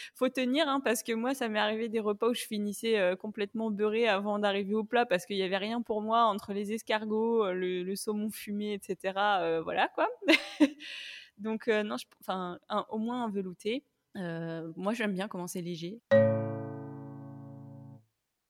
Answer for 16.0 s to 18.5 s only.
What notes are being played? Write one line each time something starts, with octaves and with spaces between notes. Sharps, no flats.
A2 C#3 C#5